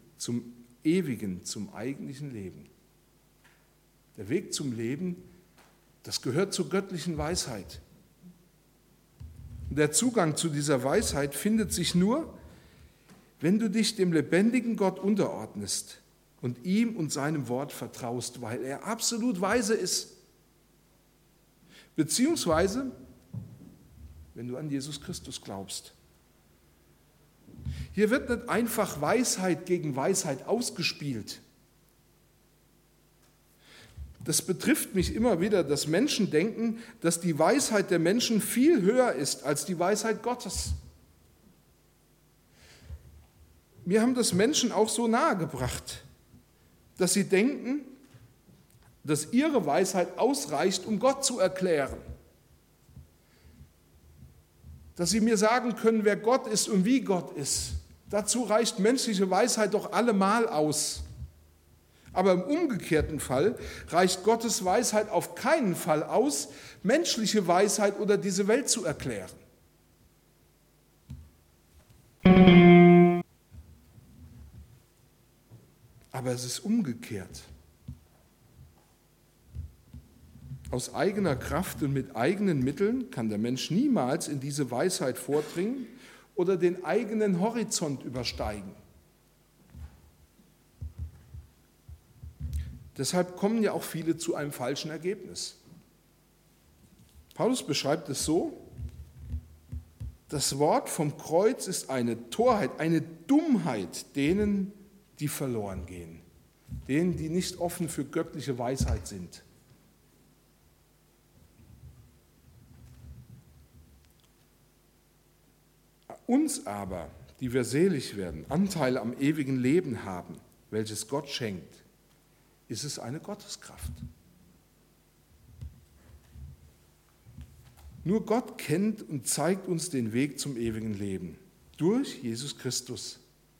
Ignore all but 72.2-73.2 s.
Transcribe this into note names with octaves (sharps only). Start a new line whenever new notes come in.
F#3
F#3
F3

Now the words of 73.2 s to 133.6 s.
Aber es ist umgekehrt. Aus eigener Kraft und mit eigenen Mitteln kann der Mensch niemals in diese Weisheit vordringen oder den eigenen Horizont übersteigen. Deshalb kommen ja auch viele zu einem falschen Ergebnis. Paulus beschreibt es so, das Wort vom Kreuz ist eine Torheit, eine Dummheit denen, die verloren gehen, denen, die nicht offen für göttliche Weisheit sind. Uns aber, die wir selig werden, Anteil am ewigen Leben haben, welches Gott schenkt, ist es eine Gotteskraft. Nur Gott kennt und zeigt uns den Weg zum ewigen Leben durch Jesus Christus.